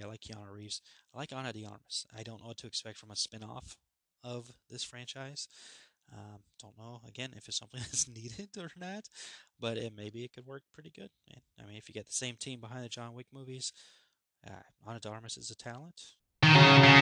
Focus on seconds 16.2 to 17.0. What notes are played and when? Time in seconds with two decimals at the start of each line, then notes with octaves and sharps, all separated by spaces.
16.43 D#3
16.55 C#3 F#3
16.84 C#3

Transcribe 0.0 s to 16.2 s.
I like Keanu Reeves. I like Ana de Armas. I don't know what to expect from a spin-off of this franchise. Um, don't know again if it's something that's needed or not, but it maybe it could work pretty good. I mean, if you get the same team behind the John Wick movies, uh, Ana is a talent.